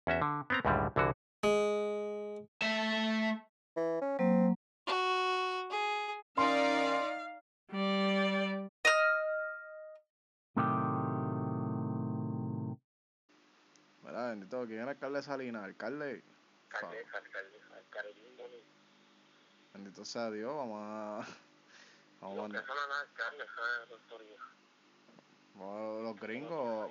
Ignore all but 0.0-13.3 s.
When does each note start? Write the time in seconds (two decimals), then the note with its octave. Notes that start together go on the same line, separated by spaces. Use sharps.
0.07 E2 C#4 F#4 E5
0.22 D3
0.50 B3 C4 A#5
0.65 C#2 F#2 A2 D3 G3
0.96 C2 D3 E3 F#4
1.44 G#3
2.62 A3 E5
3.76 E3
4.01 C#4
4.19 F#3 A#3 C4
4.86 F#4
5.70 G#4
6.38 D#3 C#4 D#4 D5 F5 C6
7.71 G3 D5
8.85 D#5 F6
10.57 A2 C3 D#3 F#3 A3 G4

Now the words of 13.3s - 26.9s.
Mira, bendito, ¿quién el alcalde de Salinas? Alcalde. Alcalde, alcalde, alcalde Bendito sea Dios, vamos a. Vamos a Vamos los gringos,